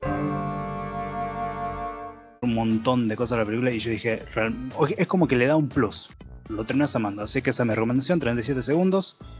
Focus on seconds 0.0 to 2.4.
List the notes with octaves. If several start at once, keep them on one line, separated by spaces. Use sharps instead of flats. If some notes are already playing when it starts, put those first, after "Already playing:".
F#1 D3 G3 A3 D4 C5
A#3